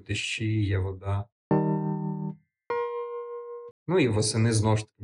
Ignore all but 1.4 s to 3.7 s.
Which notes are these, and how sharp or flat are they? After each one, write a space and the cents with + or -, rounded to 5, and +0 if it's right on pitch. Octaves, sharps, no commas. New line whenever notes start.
D#3 +0 G3 -10 A5 +35
A#4 +40 C6 +25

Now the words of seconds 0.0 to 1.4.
дощі, є вода.